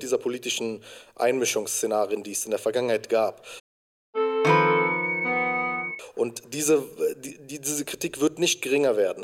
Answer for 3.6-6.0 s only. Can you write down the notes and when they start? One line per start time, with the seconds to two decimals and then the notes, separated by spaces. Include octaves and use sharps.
4.16 C4 A4
4.45 D#3 F3 B4 C#7
5.25 B3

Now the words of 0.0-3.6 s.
dieser politischen Einmischungsszenarien, die es in der Vergangenheit gab.